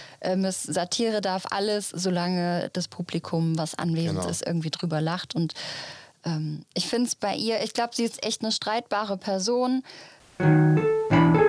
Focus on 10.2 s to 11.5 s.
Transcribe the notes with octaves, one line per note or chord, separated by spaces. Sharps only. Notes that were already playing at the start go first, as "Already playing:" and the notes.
D#3 F#3
A4
B1 E3 D4 E5 B5
G#4 A4